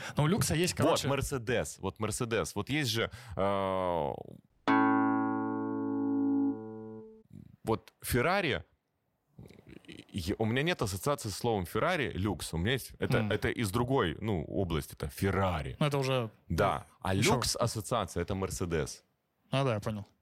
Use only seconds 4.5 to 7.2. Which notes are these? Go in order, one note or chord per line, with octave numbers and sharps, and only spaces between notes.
A2 C#4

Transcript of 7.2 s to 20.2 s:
вот Феррари. У меня нет ассоциации с словом Феррари, люкс. У меня есть это, М. это из другой ну, области, это Феррари. Ну, это уже... Да. А люкс ассоциация это Мерседес. А, да, я понял.